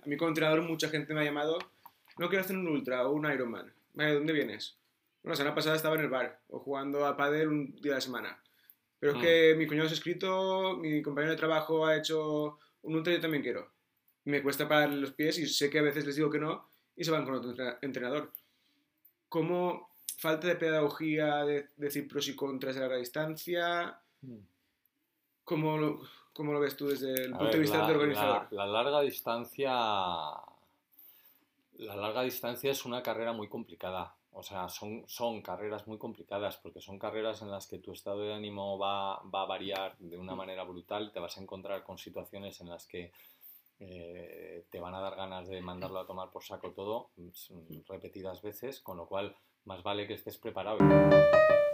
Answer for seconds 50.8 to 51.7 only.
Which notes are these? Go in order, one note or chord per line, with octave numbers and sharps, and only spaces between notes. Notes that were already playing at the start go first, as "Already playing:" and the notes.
Already playing: D#2 D3 G3
D5
D5
D#5
D5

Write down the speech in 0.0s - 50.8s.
A mí como entrenador mucha gente me ha llamado, no quiero hacer un ultra o un Ironman. Vale, ¿de dónde vienes? Bueno, la semana pasada estaba en el bar o jugando a pádel un día de la semana. Pero es Mm. que mi cuñado se ha escrito, mi compañero de trabajo ha hecho un ultra y yo también quiero. Me cuesta parar los pies y sé que a veces les digo que no y se van con otro entre- entrenador. ¿Cómo falta de pedagogía de, decir pros y contras de larga distancia? Mm. ¿Cómo lo, cómo lo ves tú desde el A punto de vista la, del organizador? la- la larga distancia. La larga distancia es una carrera muy complicada. O sea, son, son carreras muy complicadas porque son carreras en las que tu estado de ánimo va, va a variar de una manera brutal. Te vas a encontrar con situaciones en las que eh, te van a dar ganas de mandarlo a tomar por saco todo mm, repetidas veces, con lo cual más vale que estés preparado.